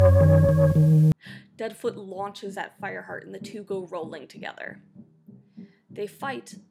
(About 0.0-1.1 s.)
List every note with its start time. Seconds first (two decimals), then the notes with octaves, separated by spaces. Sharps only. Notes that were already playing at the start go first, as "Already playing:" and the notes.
Already playing: F#2 C#5
0.21 D#3
0.49 D#3
0.75 D#3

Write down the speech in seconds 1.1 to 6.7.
Deadfoot launches at Fireheart, and the two go rolling together. They fight,